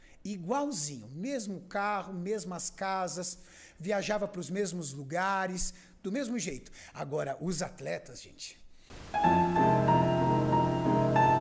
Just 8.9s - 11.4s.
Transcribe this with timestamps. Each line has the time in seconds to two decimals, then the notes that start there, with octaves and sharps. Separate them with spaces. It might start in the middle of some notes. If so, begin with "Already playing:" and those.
9.14 G#5
9.24 F2 A5
9.56 C3 D#3 G#3 A5
9.88 F2 A#5
10.20 C3 D#3 G#3
10.52 F2 A#5
10.85 C3 D#3 G#3
11.16 A5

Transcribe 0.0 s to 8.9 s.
igualzinho, mesmo carro, mesmas casas, viajava para os mesmos lugares, do mesmo jeito. Agora, os atletas, gente,